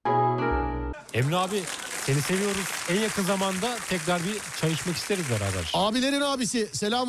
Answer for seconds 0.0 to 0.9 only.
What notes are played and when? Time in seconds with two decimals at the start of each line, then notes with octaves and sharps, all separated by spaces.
0.05 B2 E4 G#4 C#5 G#5
0.38 D4 A#4
0.51 B1